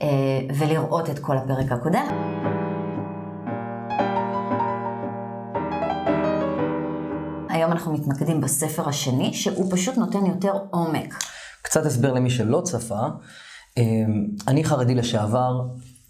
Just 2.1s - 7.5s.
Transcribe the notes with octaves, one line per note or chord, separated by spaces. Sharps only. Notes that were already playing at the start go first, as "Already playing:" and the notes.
Already playing: G#2 E3 G3 G#5
G#2 E3 G3
G#2 E3 G3
A#2 G3
G#5
A#2 G3 G5
A#5
B5
A#2 G3 B5
A#5
B5
A#5
A#2 G3
E2 D#3 G3 A#5
G#5
E5
G5
E2 D#3 G3 E5
D#5
C#5
E2 D#3 G3 B4
E2 D#3 G3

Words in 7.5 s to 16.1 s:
היום אנחנו מתמקדים בספר השני, שהוא פשוט נותן יותר עומק. קצת הסבר למי שלא צפה. אני חרדי לשעבר,